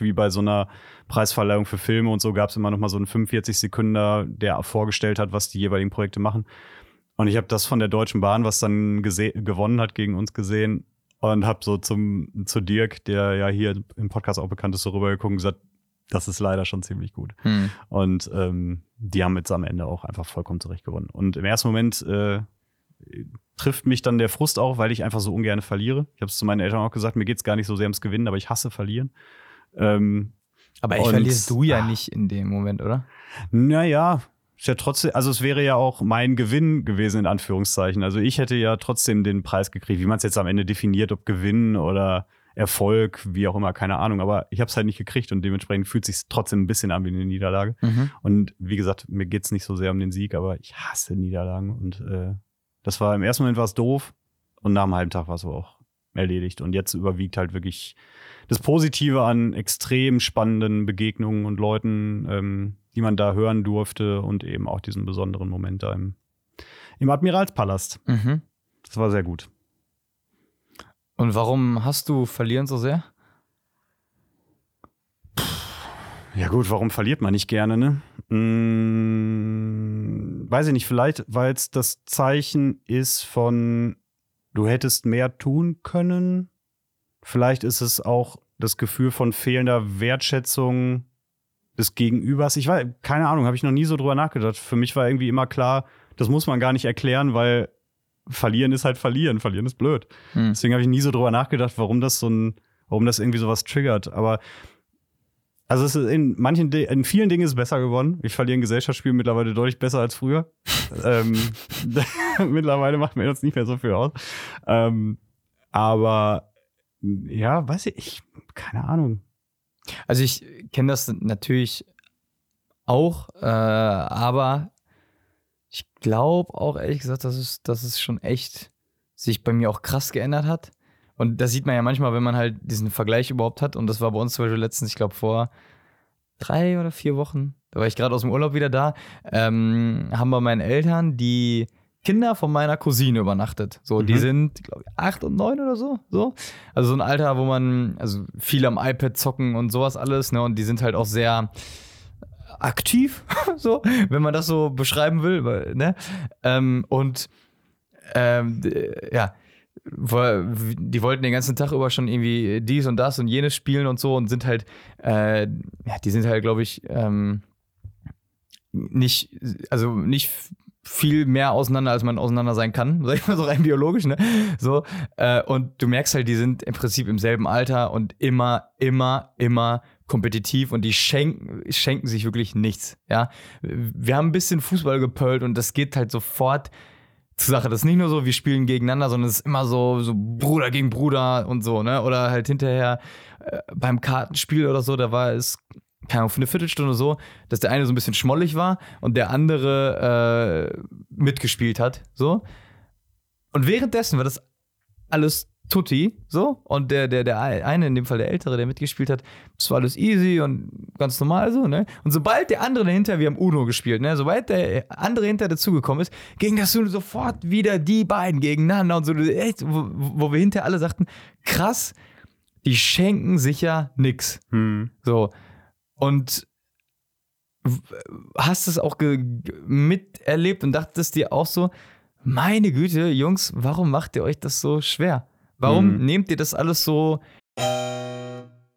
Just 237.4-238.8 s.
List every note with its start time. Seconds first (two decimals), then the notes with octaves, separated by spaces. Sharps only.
237.58 B2 F4 D#5 G5